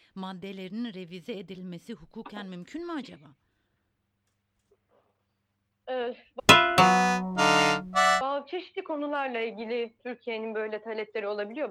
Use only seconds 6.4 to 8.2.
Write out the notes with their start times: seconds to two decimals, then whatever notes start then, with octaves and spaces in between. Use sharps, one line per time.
6.49 F4 B4 E5
6.78 F#3 B3
7.38 D3 D#4 F5
7.96 D5 E5 F#5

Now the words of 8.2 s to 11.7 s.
çeşitli konularla ilgili Türkiye'nin böyle talepleri olabiliyor.